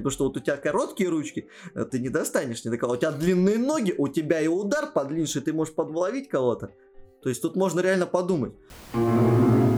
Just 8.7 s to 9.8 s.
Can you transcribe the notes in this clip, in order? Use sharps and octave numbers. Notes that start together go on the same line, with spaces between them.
A#2
A2
B2
A#2
B2
C3
C#3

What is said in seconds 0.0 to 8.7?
Потому что вот у тебя короткие ручки, э, ты не достанешь ни до кого. У тебя длинные ноги, у тебя и удар подлиннее, ты можешь подловить кого-то. То есть тут можно реально подумать.